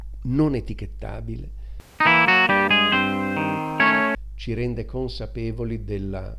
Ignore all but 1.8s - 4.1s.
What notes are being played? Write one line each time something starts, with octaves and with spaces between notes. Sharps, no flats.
D#4
E3 A#3 E4
F#3 F#4
G2 G3 G4
G#3 G#4
G2 C4 C5
D#3
A3 C#4 C#5